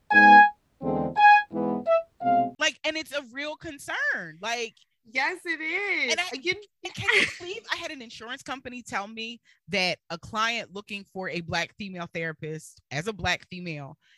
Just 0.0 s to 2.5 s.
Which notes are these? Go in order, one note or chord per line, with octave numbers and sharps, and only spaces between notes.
G#2 G#3 B3 G#5
E2 D3 G#3 C4
G#5
G#2 E3 B3
E5
C2 B2 G#3 C4 F5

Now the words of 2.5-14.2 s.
Like, and it's a real concern. Like, yes, it is. And I, can you believe I had an insurance company tell me that a client looking for a black female therapist as a black female